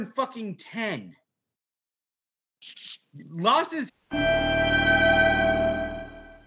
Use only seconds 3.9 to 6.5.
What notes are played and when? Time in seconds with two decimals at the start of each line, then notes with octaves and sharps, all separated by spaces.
4.13 D#1 D4 E5 G5